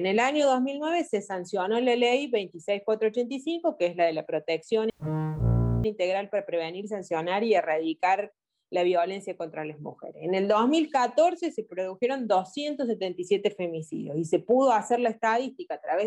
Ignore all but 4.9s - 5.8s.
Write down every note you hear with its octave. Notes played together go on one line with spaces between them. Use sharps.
D#3
A#1